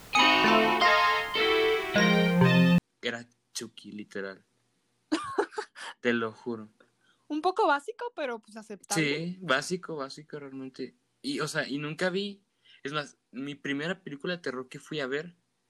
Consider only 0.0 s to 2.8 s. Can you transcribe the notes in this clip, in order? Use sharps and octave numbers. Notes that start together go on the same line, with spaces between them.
C4 D#4 F#4 G#5 B5 D#6 C#7
A3 F4 A4
A4 D#5 F5 G#5 A#5 C6
E4 F#4 G4 A4
F3 G#3 A#4 G5 A#6
C3 D#5 A5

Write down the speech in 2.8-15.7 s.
era Chucky, literal. Te lo juro. Un poco básico, pero pues aceptable. Sí, básico, básico realmente. Y, o sea, y nunca vi, es más, mi primera película de terror que fui a ver